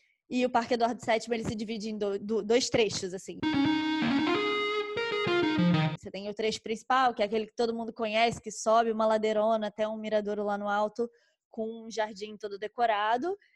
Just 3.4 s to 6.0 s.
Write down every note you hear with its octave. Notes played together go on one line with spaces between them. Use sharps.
D#4
C#4
D#4
A#3
C#4
D#4
F4
G#4
A#4
G#4
F4
D#4
F3
D#3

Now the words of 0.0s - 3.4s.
e o Parque Eduardo VII ele se divide em do, do, dois trechos, assim.